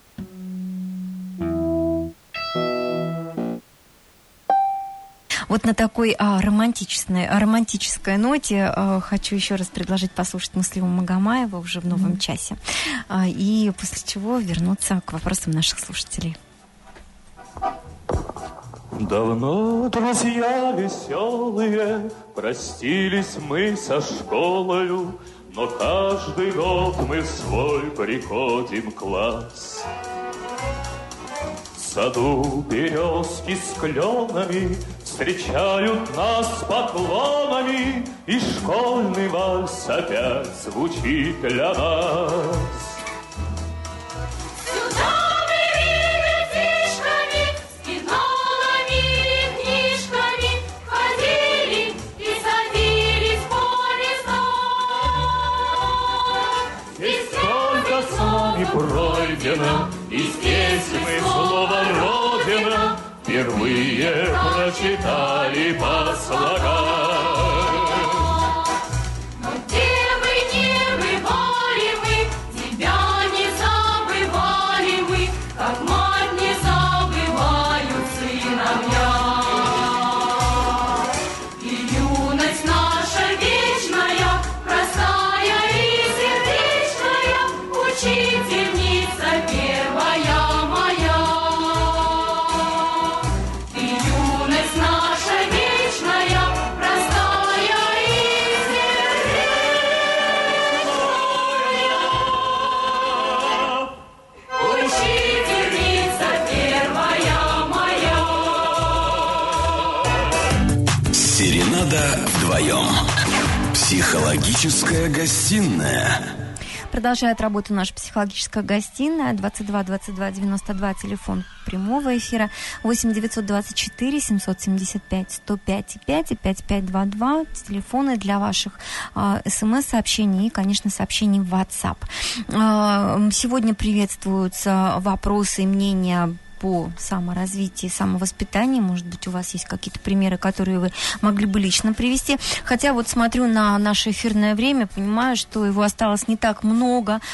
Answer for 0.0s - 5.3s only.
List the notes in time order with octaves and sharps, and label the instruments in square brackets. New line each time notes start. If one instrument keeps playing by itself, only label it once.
[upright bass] F#3
[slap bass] E2 [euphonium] E4
[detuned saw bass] D1 [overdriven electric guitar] E5
[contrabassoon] B2 [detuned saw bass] E3
[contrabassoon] A#1
[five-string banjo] G5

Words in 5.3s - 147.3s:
Вот на такой а, романтичной, а, романтической ноте а, хочу еще раз предложить послушать Муслима Магомаева уже в новом часе. А, и после чего вернуться к вопросам наших слушателей. Давно, друзья веселые, простились мы со школою, но каждый год мы свой приходим класс. Саду березки с кленами встречают нас поклонами, и школьный вальс опять звучит для нас. пройдено, и здесь мы слово Родина впервые прочитали по слогам. Психологическая гостиная. Продолжает работу наша психологическая гостиная 22 22 92 телефон прямого эфира 8 924 775 105 5 и 5522 телефоны для ваших а, смс-сообщений и, конечно, сообщений в WhatsApp. А, сегодня приветствуются вопросы и мнения по саморазвитию, самовоспитанию. Может быть, у вас есть какие-то примеры, которые вы могли бы лично привести. Хотя вот смотрю на наше эфирное время, понимаю, что его осталось не так много